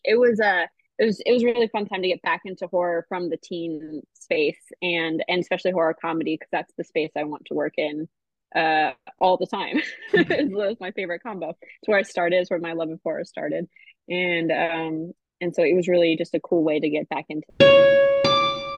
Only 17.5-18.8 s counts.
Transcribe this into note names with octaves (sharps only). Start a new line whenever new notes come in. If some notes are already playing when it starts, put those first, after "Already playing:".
C#5
D6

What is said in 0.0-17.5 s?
It was a uh, it was it was really fun time to get back into horror from the teen space and and especially horror comedy because that's the space I want to work in uh all the time. it's my favorite combo. It's where I started, it's where my love of horror started. And um and so it was really just a cool way to get back into